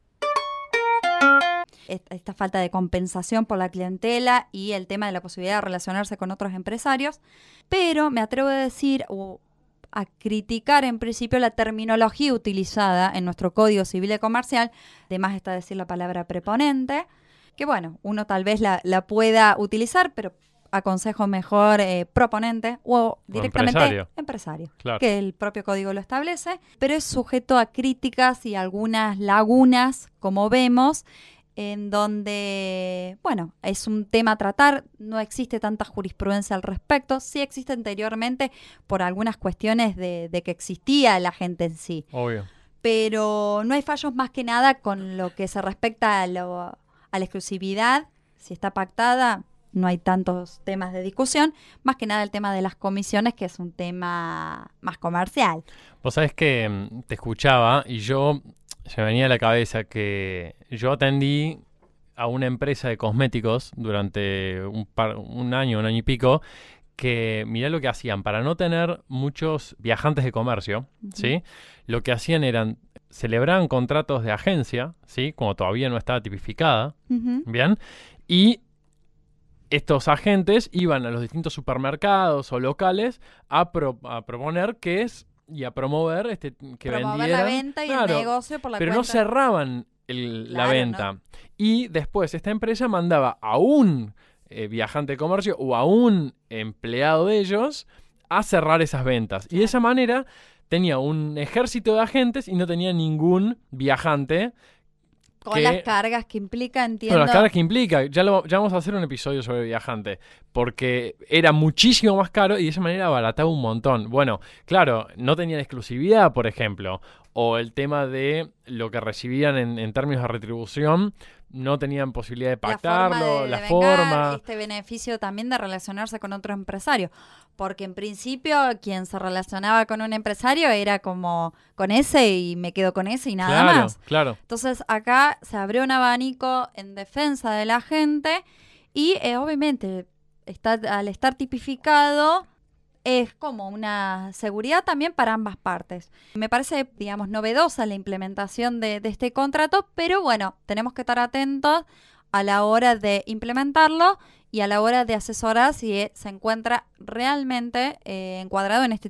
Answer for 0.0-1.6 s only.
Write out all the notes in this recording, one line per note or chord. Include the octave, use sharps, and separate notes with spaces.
D5
C#6
A#4
F4
C#4
F4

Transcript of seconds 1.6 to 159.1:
est- esta falta de compensación por la clientela y el tema de la posibilidad de relacionarse con otros empresarios. Pero me atrevo a decir, o a criticar en principio la terminología utilizada en nuestro Código Civil y Comercial, además está decir la palabra preponente, que bueno, uno tal vez la, la pueda utilizar, pero aconsejo mejor eh, proponente o directamente empresario. empresario, Claro. que el propio código lo establece, pero es sujeto a críticas y algunas lagunas, como vemos, en donde, bueno, es un tema a tratar, no existe tanta jurisprudencia al respecto, sí existe anteriormente por algunas cuestiones de, de que existía la gente en sí Obvio. pero no hay fallos más que nada con lo que se respecta a, lo- a la exclusividad. Si está pactada, no hay tantos temas de discusión. Más que nada el tema de las comisiones, que es un tema más comercial. Vos sabés que mm, te escuchaba y yo se me venía a la cabeza que yo atendí a una empresa de cosméticos durante un, par- un año, un año y pico, que mirá lo que hacían, para no tener muchos viajantes de comercio, ¿sí? Lo que hacían eran, celebraban contratos de agencia, ¿sí? Como todavía no estaba tipificada. Bien. Y estos agentes iban a los distintos supermercados o locales a, pro- a proponer que es y a promover este que Promover vendieran. la venta y Claro, el negocio por la pero no cerraban el- la venta. Y después esta empresa mandaba a un eh, viajante de comercio o a un empleado de ellos a cerrar esas ventas. Y de esa manera tenía un ejército de agentes y no tenía ningún viajante Con que- las cargas que implica, entiendo. bueno, las cargas que implica, ya, lo, ya vamos a hacer un episodio sobre viajante, porque era muchísimo más caro y de esa manera abarataba un montón. Bueno, claro, no tenían exclusividad, por ejemplo, o el tema de lo que recibían en, en términos de retribución, no tenían posibilidad de la forma pactarlo, de la forma. este beneficio también de relacionarse con otro empresario. Porque en principio quien se relacionaba con un empresario era como con ese y me quedo con ese y nada claro, más. claro. Entonces acá se abrió un abanico en defensa de la gente y eh, obviamente está, al estar tipificado es como una seguridad también para ambas partes. Me parece, digamos, novedosa la implementación de, de este contrato, pero bueno, tenemos que estar atentos a la hora de implementarlo y a la hora de asesorar si eh, se encuentra realmente eh, encuadrado en este